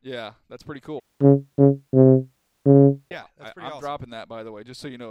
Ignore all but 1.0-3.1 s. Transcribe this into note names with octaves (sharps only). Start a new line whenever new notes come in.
C#3
C#3
C3
C#3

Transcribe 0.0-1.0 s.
Yeah, that's pretty cool.